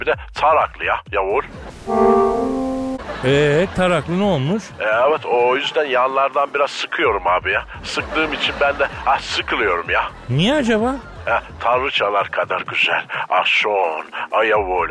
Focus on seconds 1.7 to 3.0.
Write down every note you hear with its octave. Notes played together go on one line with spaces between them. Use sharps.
A3 A#3 G4
C4